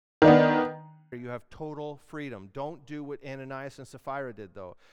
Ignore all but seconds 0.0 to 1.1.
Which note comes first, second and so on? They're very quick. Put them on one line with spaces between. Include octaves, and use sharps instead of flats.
D#3 D4 B3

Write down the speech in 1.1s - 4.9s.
You have total freedom. Don't do what Ananias and Sapphira did, though.